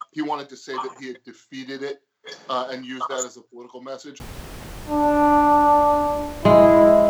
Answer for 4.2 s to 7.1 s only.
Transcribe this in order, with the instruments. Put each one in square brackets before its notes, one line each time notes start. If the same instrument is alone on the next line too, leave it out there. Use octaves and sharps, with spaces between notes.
[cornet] D4
[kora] G#3 [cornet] E4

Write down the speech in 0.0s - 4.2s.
He wanted to say that he had defeated it uh, and use that as a political message.